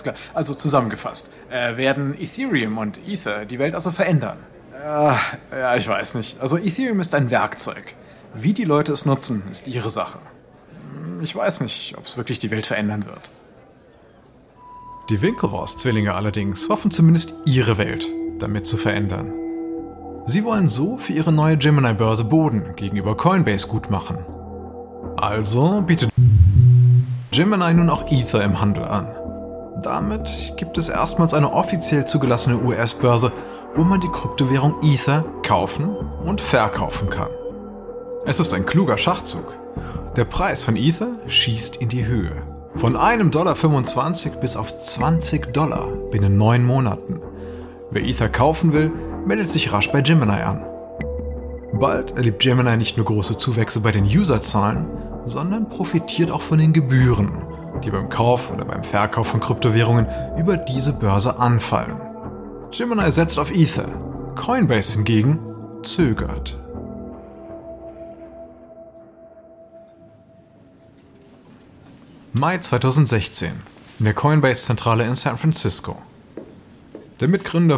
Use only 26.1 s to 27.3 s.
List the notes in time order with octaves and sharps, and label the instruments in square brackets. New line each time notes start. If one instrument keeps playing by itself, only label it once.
[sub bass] B2
G#2
E2
G2
B2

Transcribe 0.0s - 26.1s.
klar. Also zusammengefasst, äh, werden Ethereum und Ether die Welt also verändern? Äh, ja, ich weiß nicht. Also Ethereum ist ein Werkzeug. Wie die Leute es nutzen, ist ihre Sache. Hm, ich weiß nicht, ob es wirklich die Welt verändern wird. Die Winklevoss-Zwillinge allerdings hoffen zumindest ihre Welt damit zu verändern. Sie wollen so für ihre neue Gemini-Börse Boden gegenüber Coinbase gut machen. Also bietet